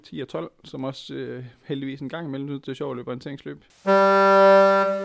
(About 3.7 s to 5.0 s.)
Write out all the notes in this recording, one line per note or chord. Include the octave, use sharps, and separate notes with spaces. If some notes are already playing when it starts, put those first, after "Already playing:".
G3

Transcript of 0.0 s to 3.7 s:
10 og 12, som også øh, heldigvis en gang imellem til sjov løber orienteringsløb.